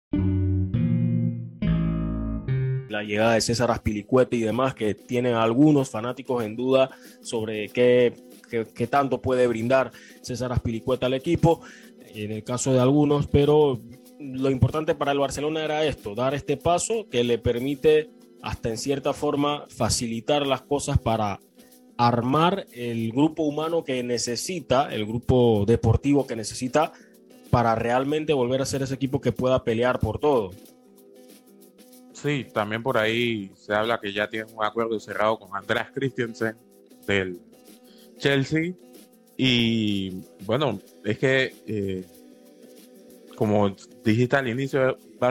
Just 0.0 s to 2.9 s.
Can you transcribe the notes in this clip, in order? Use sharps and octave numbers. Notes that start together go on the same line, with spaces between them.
F#2 F#3 D4
A#2 E3 F3
A1 E3 G#3
C3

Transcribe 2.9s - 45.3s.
la llegada de César Aspilicueta y demás, que tienen algunos fanáticos en duda sobre qué, qué tanto puede brindar César Aspilicueta al equipo, en el caso de algunos, pero lo importante para el Barcelona era esto, dar este paso que le permite hasta en cierta forma facilitar las cosas para armar el grupo humano que necesita, el grupo deportivo que necesita para realmente volver a ser ese equipo que pueda pelear por todo. Sí, también por ahí se habla que ya tiene un acuerdo cerrado con Andreas Christensen del Chelsea. Y bueno, es que, eh, como dijiste al inicio,